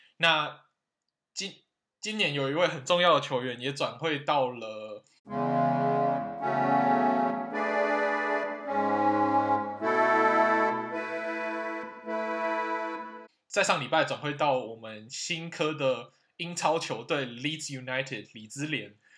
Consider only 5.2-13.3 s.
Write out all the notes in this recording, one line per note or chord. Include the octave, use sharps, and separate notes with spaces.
E2 C#3 G#3
E2 C#3 F#3 A3 C#4
A3 D4 G#4 B4 D5
G#2 G#3 C#4
B2 A3 E4 A4
A3 E4 B4
A3 E4 B4